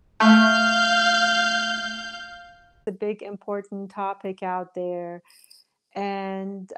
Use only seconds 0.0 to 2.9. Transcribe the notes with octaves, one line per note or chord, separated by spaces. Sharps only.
A3 F5 G6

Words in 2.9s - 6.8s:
a big important topic out there. And